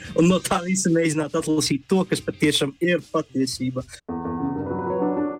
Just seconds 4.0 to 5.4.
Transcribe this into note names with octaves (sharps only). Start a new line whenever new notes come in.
E2
E2
C#3
G2 A#4
B4
F#3
B4
F#3 C#5
D4
D4